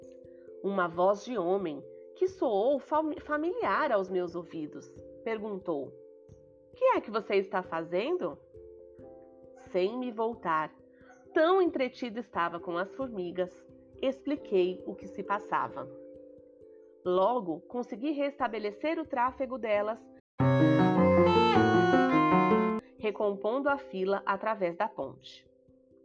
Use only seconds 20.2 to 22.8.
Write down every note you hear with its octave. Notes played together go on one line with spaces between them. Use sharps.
C3 C#5
D#3
F#3
F#2 C5
F3
A4
A#3
A2 F#4
F3
C4
D#3 F4
F#3
A3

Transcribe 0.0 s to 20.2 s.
Uma voz de homem que soou familiar aos meus ouvidos perguntou: O que é que você está fazendo? Sem me voltar, tão entretido estava com as formigas, expliquei o que se passava. Logo, consegui restabelecer o tráfego delas,